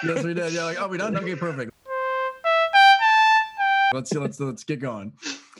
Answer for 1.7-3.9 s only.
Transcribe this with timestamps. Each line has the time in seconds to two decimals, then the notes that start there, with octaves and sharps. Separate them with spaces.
1.88 C5
2.45 E5
2.74 G5
3.02 A5
3.60 G5